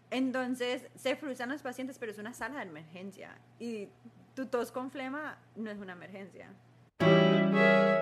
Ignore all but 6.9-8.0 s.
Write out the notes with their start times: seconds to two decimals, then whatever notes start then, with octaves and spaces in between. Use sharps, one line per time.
7.00 E3 G3 C#4 D#4 E4 F#4 G4
7.53 G#4 A#4 C#5 E5